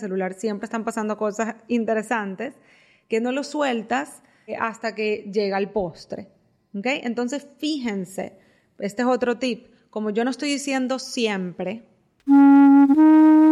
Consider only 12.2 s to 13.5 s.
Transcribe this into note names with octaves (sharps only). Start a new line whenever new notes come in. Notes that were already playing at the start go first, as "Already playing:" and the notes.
C#4
C#4
D#4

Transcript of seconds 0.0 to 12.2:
el celular siempre están pasando cosas interesantes, que no lo sueltas hasta que llega el postre, ¿ok? Entonces, fíjense, este es otro tip, como yo no estoy diciendo siempre,